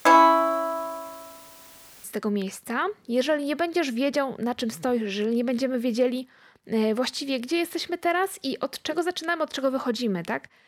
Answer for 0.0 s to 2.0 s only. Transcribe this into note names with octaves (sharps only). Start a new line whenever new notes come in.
C#4 E4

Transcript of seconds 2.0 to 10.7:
z tego miejsca, jeżeli nie będziesz wiedział, na czym stoisz, jeżeli nie będziemy wiedzieli e, właściwie, gdzie jesteśmy teraz i od czego zaczynamy, od czego wychodzimy, tak?